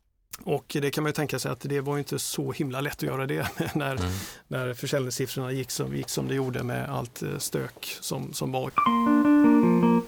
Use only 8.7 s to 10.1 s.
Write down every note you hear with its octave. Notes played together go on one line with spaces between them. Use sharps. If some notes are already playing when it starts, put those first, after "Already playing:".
D6
A#3 C6
D4
D4
A#3
F3
A#3